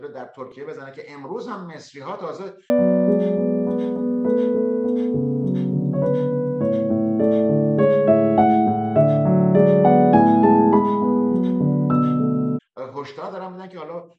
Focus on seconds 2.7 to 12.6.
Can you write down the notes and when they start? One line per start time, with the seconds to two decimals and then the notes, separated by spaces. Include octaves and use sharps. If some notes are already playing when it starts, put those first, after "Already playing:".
Already playing: B3 D5
2.78 F#3
3.08 G#3
3.37 B3
3.67 B3
3.96 B3
4.25 A3 B4
4.54 A3
4.84 B3
5.14 C#3
5.43 F#3
5.72 D3
5.93 C#5
6.02 B3 B4
6.31 B3
6.60 A2 C#5
6.90 A2
7.19 A3 D5
7.49 D3
7.78 G#3 C#5
8.07 A2 E5
8.37 A2 F#5
8.67 A2
8.96 D3 E5
9.25 F#3
9.55 G#3 D5
9.84 B3 F#5
10.13 A2 G#5
10.43 G#3 A5
10.72 G#3 B5
11.02 B3
11.31 F#3
11.60 D3
11.90 B2 E6
12.20 A3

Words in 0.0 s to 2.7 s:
رو در ترکیه بزنه که امروز هم مصری ها تازه